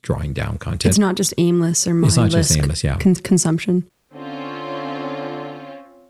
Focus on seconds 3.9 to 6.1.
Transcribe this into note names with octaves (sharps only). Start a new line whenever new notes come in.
D3 C4 C#4 F4